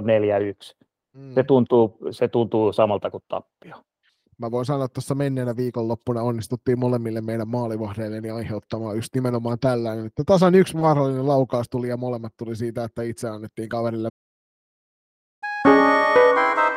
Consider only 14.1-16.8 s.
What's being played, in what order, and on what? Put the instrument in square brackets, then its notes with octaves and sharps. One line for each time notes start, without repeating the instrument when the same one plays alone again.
[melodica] G#5
[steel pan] C#4 G#4 [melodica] D4 D#5 C#6
[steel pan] B4
[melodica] E4 G5 C6
D#4 C5 E5